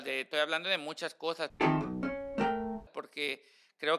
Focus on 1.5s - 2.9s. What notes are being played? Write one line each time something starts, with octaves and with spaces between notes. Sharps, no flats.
D#3 F3 C4 E4 G4 A4
B1
C#4
A3 A#4 G5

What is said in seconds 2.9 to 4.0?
porque creo